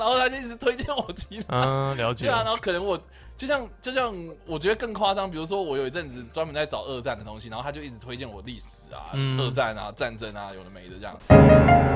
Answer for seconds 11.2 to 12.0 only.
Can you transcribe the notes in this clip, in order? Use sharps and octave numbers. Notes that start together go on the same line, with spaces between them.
F1 D#2 C#3 G#3 D#5
D#5
F5